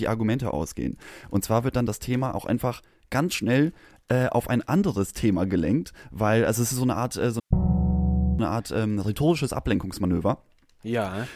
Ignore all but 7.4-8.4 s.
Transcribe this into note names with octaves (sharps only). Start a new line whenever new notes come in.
D2 B2 E3 F#3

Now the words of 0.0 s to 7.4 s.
die Argumente ausgehen. Und zwar wird dann das Thema auch einfach ganz schnell äh, auf ein anderes Thema gelenkt, weil also es ist so eine Art, äh, so